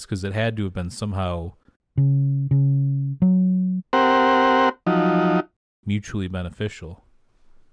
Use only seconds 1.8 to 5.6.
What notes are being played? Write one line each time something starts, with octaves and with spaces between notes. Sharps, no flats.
C#3
C#3
F#3
C4 G4 A#4 C5 F#5
F3 F#3 D#4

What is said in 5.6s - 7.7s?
mutually beneficial."